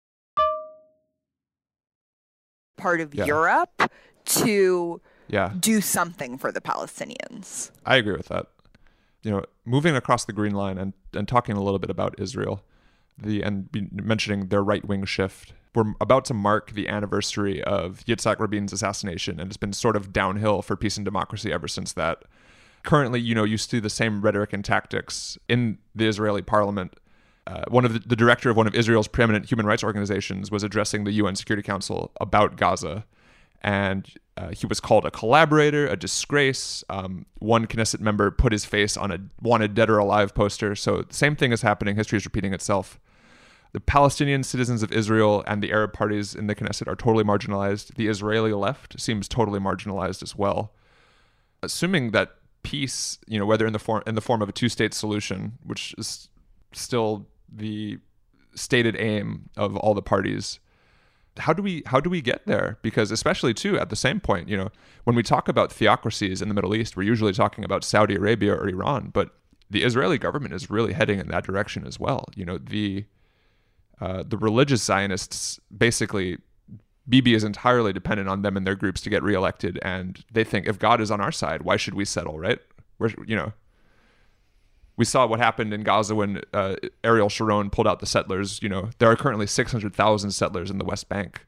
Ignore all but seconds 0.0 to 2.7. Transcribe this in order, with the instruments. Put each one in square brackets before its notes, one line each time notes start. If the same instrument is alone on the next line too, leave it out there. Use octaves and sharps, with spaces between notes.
[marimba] D#5 D6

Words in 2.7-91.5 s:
part of Yeah. Europe to Yeah. do something for the Palestinians. I agree with that. You know, moving across the green line and, and talking a little bit about Israel, the and mentioning their right wing shift. We're about to mark the anniversary of Yitzhak Rabin's assassination, and it's been sort of downhill for peace and democracy ever since that. Currently, you know, you see the same rhetoric and tactics in the Israeli parliament. Uh, one of the, the director of one of Israel's preeminent human rights organizations was addressing the UN Security Council about Gaza, and uh, he was called a collaborator, a disgrace. Um, one Knesset member put his face on a wanted dead or alive poster. So the same thing is happening. History is repeating itself. The Palestinian citizens of Israel and the Arab parties in the Knesset are totally marginalized. The Israeli left seems totally marginalized as well. Assuming that peace, you know, whether in the form in the form of a two-state solution, which is still the stated aim of all the parties, how do we how do we get there? Because especially too at the same point, you know, when we talk about theocracies in the Middle East, we're usually talking about Saudi Arabia or Iran, but the Israeli government is really heading in that direction as well. You know, the uh, the religious Zionists basically Bibi is entirely dependent on them and their groups to get reelected, and they think if God is on our side, why should we settle? Right? We're, you know, we saw what happened in Gaza when uh, Ariel Sharon pulled out the settlers. You know, there are currently six hundred thousand settlers in the West Bank.